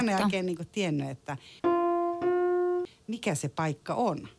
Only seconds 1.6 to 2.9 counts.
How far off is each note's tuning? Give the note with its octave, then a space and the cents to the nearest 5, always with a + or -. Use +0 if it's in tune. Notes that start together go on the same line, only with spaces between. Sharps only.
F4 -20
F4 +35